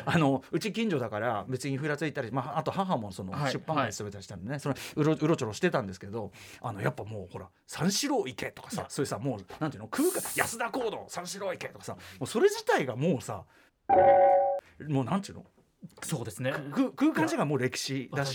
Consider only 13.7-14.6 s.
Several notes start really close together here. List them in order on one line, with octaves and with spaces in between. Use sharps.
G5 F#5 C#5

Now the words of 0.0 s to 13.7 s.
あのうち近所だから別にふらついたり、まあ、あと母もそのはい。出版会勤めたりしたんでね、そのうろうろちょろしてたんですけどあのやっぱもうほら三四郎池とかさそういうさもうなんていうの空間安田講堂三四郎池とかさもうそれ自体がもうさ